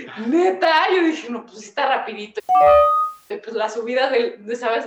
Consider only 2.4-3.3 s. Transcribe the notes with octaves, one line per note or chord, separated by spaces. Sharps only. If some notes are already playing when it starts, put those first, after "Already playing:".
F#5
D6
D5
D#6